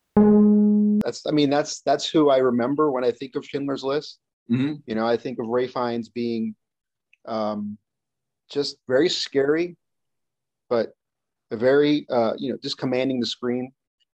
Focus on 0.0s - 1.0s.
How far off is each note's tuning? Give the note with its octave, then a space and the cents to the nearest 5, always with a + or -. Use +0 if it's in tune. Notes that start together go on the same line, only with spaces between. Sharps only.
G#3 +10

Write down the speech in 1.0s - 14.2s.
That's I mean that's that's who I remember when I think of Schindler's List. Mm-hmm. You know, I think of Ralph Fiennes being um, just very scary, but very uh, you know just commanding the screen